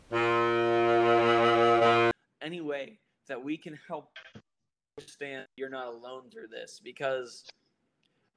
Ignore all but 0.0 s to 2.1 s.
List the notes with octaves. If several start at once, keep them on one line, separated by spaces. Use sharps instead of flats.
A#2
A#2